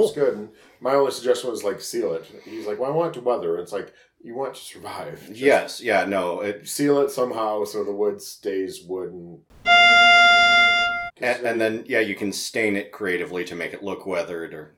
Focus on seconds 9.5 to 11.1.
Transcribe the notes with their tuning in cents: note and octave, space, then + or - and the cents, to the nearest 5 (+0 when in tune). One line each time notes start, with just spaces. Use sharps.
F5 +0